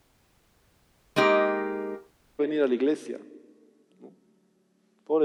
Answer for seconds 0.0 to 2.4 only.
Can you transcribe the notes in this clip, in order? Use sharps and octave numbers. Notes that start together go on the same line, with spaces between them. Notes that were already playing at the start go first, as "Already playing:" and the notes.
G#3 A#3 D#4 G4